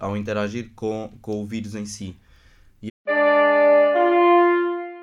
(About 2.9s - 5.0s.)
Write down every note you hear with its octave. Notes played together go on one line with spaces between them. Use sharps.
G#3 D4 D5
F4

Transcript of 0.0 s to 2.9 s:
ao interagir com, com o vírus em si. E